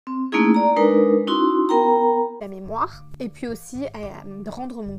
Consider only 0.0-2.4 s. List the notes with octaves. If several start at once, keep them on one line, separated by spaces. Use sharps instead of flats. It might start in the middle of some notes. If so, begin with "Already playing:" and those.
C4
A3 A#3 C#4 D#4 E4 G#4
D5 A#5
G#3 D4 D#4 A#4 B4
C#4 D#4 E4 F#4 C6
B3 A#4 G5 A#5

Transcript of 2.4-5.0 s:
la mémoire et puis aussi à rendre mon